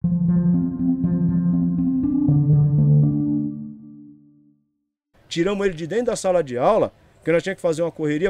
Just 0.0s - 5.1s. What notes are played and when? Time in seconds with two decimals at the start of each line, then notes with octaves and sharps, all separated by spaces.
0.04 F3
0.28 F3
0.54 C4
0.79 C4
1.04 F3
1.29 F3
1.53 C4
1.78 C4
2.03 D4
2.28 D3
2.53 D3
2.78 A3
3.03 D4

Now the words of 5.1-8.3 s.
Tiramos ele de dentro da sala de aula, porque nós tínhamos que fazer uma correria